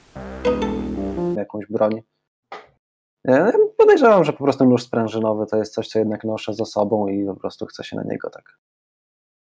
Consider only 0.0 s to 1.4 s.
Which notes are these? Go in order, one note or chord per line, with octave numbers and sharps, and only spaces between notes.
C2
E1 D#4 B4
A4
G2
F3